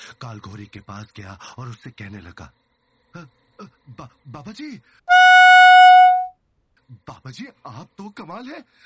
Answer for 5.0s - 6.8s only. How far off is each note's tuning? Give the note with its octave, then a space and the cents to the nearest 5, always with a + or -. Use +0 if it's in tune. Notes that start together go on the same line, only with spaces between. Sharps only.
F#5 -15